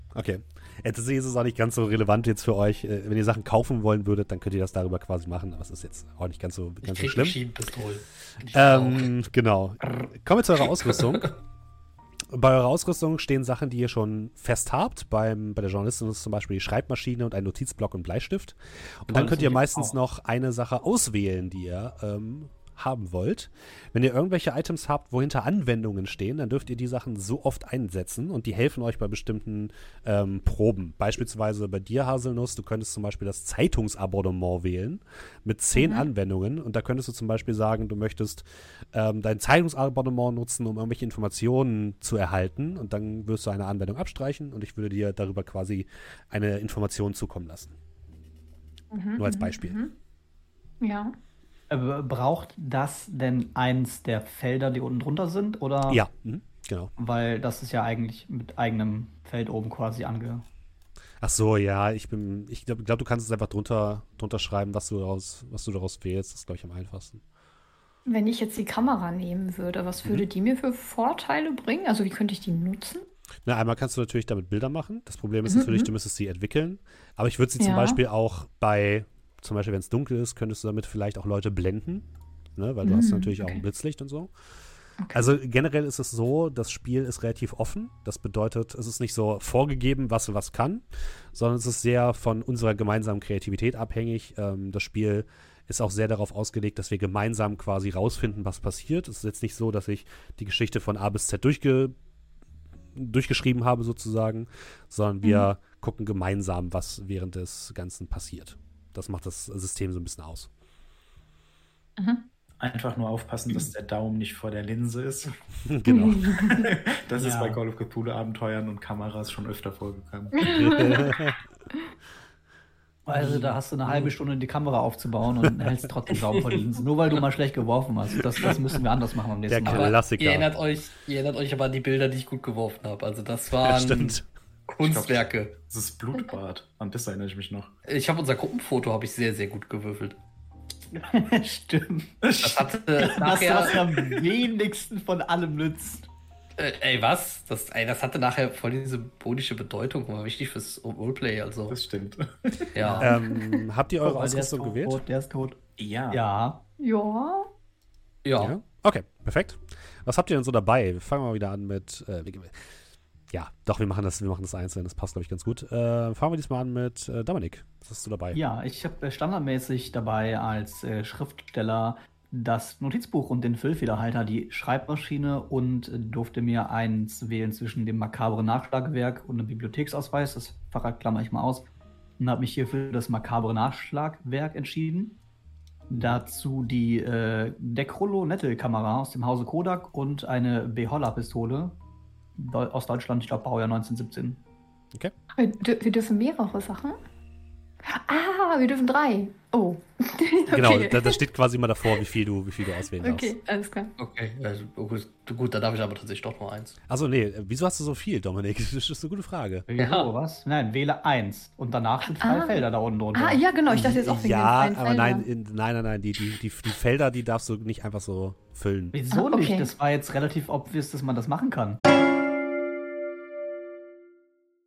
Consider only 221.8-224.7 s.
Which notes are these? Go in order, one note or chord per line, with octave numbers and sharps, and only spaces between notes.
C#4 E4 F4 D5 F6 C7